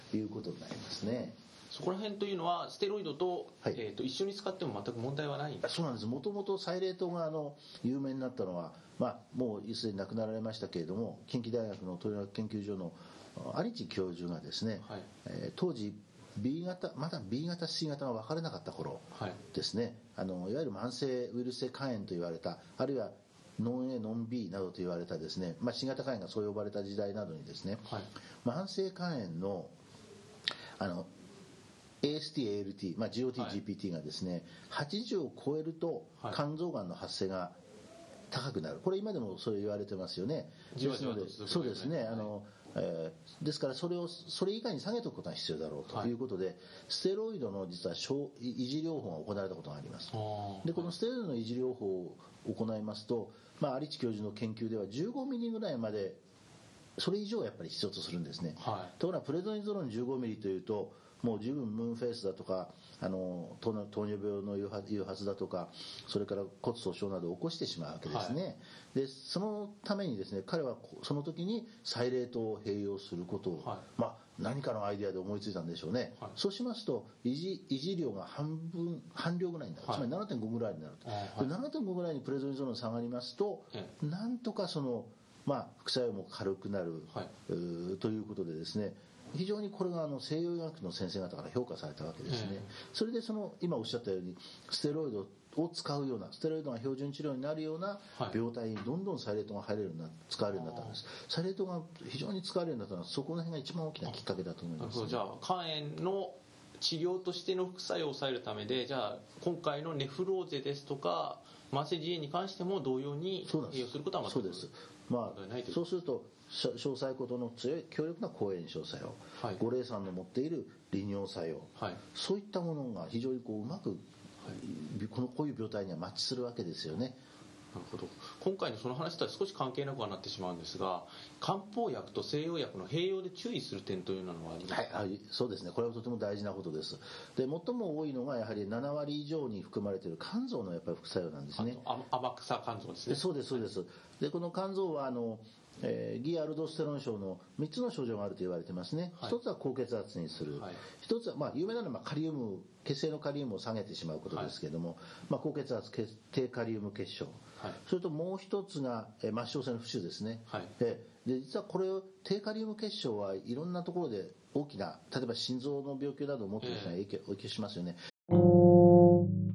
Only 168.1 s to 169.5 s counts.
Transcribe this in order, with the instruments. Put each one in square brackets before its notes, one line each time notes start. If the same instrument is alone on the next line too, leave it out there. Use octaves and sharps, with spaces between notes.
[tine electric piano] G#2 D#3 F#3 [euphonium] F3